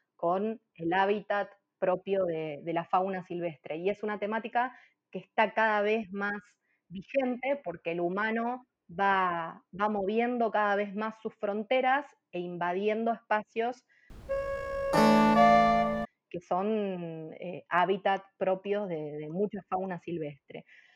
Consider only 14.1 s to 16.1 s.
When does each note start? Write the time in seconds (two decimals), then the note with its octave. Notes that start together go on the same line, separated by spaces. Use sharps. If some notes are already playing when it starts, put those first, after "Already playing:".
14.30 C#5
14.93 E3 A3 D4
15.36 D5 F5